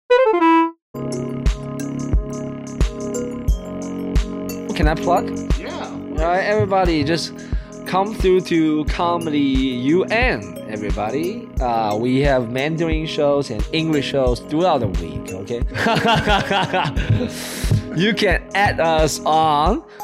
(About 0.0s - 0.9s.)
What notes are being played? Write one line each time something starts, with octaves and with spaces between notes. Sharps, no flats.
B4
C5
A4
F4
E4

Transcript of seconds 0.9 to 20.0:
Can I plug? Yeah. All right, everybody, just come through to Comedy UN, everybody. Uh, we have Mandarin shows and English shows throughout the week, okay? you can add us on